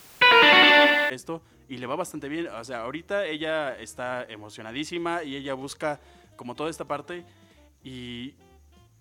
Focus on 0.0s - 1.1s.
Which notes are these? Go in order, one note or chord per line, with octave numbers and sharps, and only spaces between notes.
B4
A#4
D4
F#4
D4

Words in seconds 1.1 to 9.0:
esto y le va bastante bien. O sea, ahorita ella está emocionadísima y ella busca como toda esta parte y,